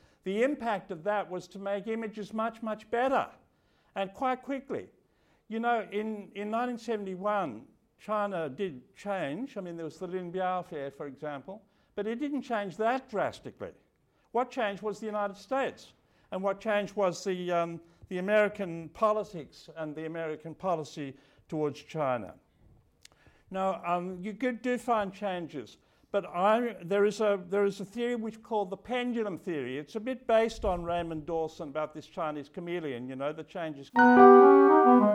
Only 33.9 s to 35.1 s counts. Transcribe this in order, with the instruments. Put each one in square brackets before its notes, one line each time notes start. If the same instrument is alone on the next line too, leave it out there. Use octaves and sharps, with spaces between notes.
[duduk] B3 [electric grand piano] A#5 F#6
[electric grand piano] G4 F#5
[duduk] C#4
D#4
B3
G#3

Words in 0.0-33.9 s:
The impact of that was to make images much, much better and quite quickly. You know, in, in 1971, China did change. I mean, there was the Lin Biao affair, for example, but it didn't change that drastically. What changed was the United States, and what changed was the, um, the American politics and the American policy towards China. Now, um, you do find changes. But I, there, is a, there is a theory which called the pendulum theory. It's a bit based on Raymond Dawson about this Chinese chameleon, you know, that changes